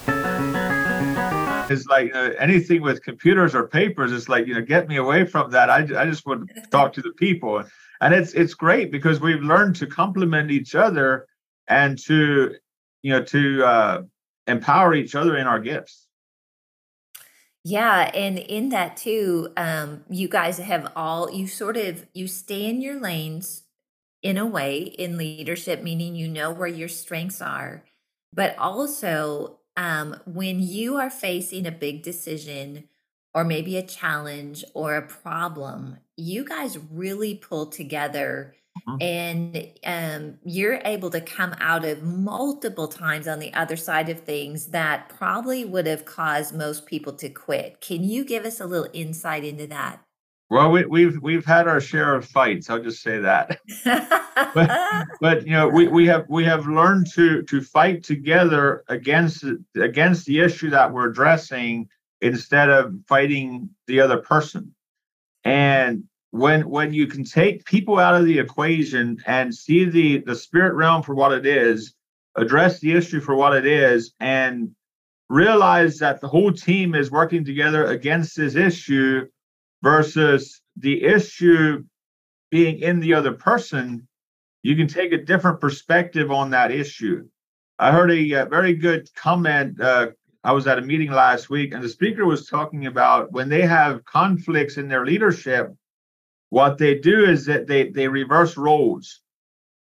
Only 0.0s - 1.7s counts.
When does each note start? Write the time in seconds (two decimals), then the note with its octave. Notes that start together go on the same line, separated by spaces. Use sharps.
0.08 C#3 A4
0.24 F#3 B3
0.39 C#3
0.54 F#3 B3
0.70 C#3 G#4
0.85 F#3 B3
1.00 C#3
1.16 F#3 B3
1.31 D#3 G4
1.47 G#3 C#4 F#4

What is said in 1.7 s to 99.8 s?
is like anything with computers or papers. is like you know, get me away from that. I, I just want to talk to the people, and it's it's great because we've learned to complement each other and to you know to uh, empower each other in our gifts. Yeah, and in that too, um, you guys have all you sort of you stay in your lanes in a way in leadership, meaning you know where your strengths are, but also um, when you are facing a big decision or maybe a challenge or a problem, you guys really pull together mm-hmm. and um, you're able to come out of multiple times on the other side of things that probably would have caused most people to quit. Can you give us a little insight into that? Well, we, we've we've had our share of fights. I'll just say that. but, but you know, we, we have we have learned to to fight together against against the issue that we're addressing instead of fighting the other person. And when when you can take people out of the equation and see the the spirit realm for what it is, address the issue for what it is, and realize that the whole team is working together against this issue versus the issue being in the other person, you can take a different perspective on that issue. I heard a, a uh, very good comment. Uh, I was at a meeting last week, and the speaker was talking about when they have conflicts in their leadership, what they do is that they, they reverse roles.